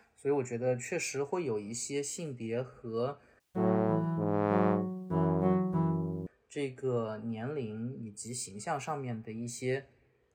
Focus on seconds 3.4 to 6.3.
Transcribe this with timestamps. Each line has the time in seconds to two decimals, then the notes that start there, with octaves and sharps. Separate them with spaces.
3.55 A2 F#3
3.87 E3
4.18 G#2
4.49 F#3
5.10 F#2 E3
5.42 F#3
5.73 F#2 E3